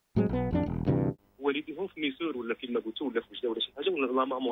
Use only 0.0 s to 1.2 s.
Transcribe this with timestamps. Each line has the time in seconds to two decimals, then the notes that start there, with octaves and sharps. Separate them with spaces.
0.16 A2 F#3 G#3 C4
0.29 B1 B3
0.51 A1 F2 D4
0.66 E1
0.86 D2 G2 C3 E3